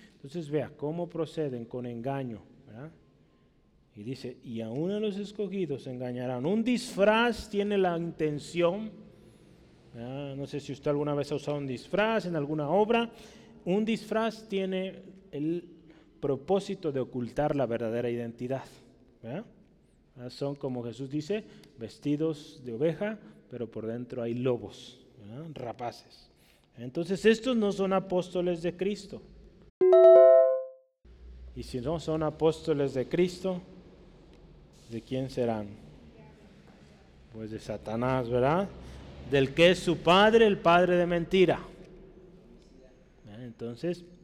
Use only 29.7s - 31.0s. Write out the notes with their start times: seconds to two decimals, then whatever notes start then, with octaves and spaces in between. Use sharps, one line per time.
29.81 F#4
29.93 E5
30.04 E5
30.16 C5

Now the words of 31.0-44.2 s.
Y si no son apóstoles de Cristo, ¿de quién serán? Pues de Satanás, ¿verdad? Del que es su padre, el padre de mentira. Entonces,